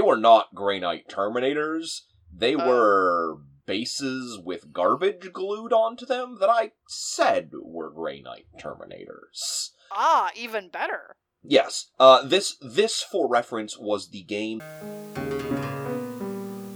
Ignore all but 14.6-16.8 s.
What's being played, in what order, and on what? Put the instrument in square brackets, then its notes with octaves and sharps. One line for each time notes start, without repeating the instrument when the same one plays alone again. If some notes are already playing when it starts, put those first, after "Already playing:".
Already playing: [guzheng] D#3
[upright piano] G#3
[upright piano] D#2 [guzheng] C#3
[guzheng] C#3
B2
[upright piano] C#3
[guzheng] G#2
A#2
[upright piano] B3
G3